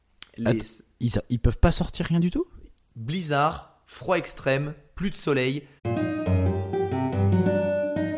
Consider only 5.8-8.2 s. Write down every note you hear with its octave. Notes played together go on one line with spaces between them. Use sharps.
A#2
D#4
F#2
G4
G4
C3
G2
F#3
D4
D#4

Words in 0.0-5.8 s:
Les Ils, ils peuvent pas sortir rien du tout? Blizzard, froid extrême, plus de soleil.